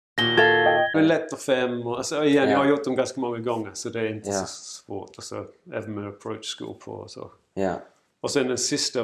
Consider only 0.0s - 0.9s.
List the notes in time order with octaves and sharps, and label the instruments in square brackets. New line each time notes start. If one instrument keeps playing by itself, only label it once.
[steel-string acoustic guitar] D#2 A#2 F#4 [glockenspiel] A#6 G7
[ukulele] A4 F5 [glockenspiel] G#6
[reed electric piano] D#5 G5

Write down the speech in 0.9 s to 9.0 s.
men lätt och fem. Och, alltså, igen, Ja. jag har gjort dem ganska många gånger så det är inte Ja. så svårt. Alltså, även med approach-skor på och så. Ja. Och sen den sista